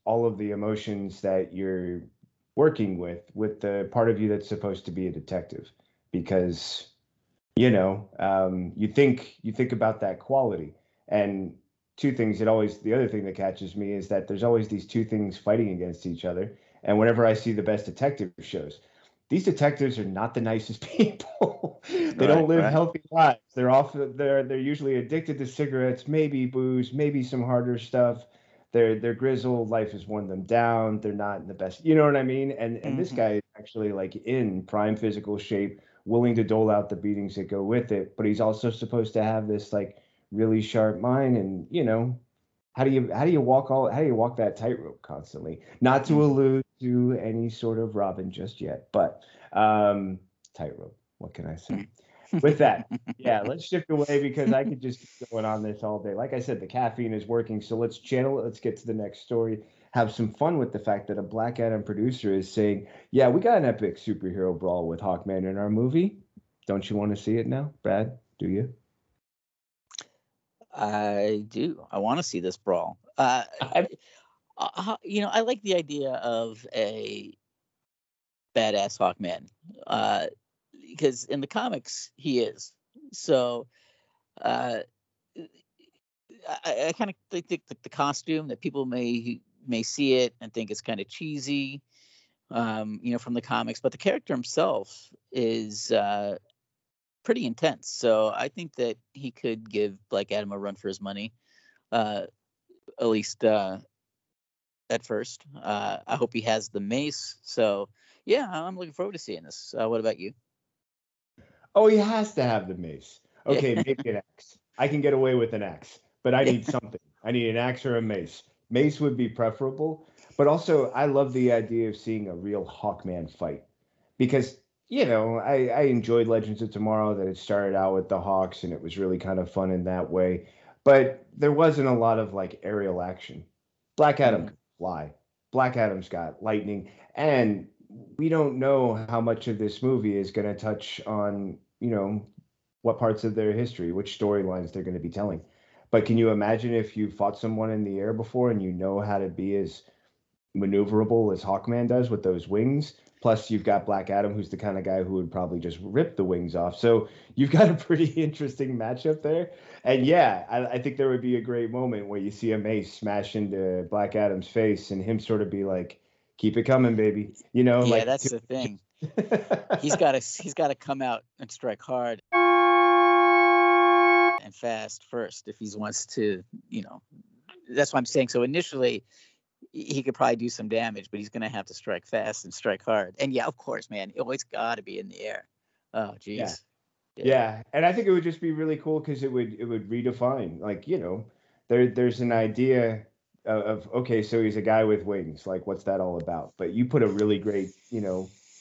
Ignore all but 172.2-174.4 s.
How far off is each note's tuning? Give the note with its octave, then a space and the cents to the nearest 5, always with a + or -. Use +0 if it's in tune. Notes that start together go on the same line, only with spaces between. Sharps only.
F4 +0 G#5 -45 C#6 -10